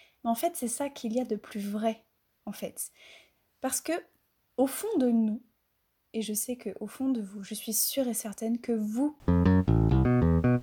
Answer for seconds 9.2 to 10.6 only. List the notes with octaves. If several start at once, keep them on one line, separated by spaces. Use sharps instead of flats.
F2
F#2
A1
C2
B2
E2
B2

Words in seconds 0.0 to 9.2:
Mais en fait, c'est ça qu'il y a de plus vrai, en fait. Parce que, au fond de nous, et je sais que au fond de vous, je suis sûre et certaine que vous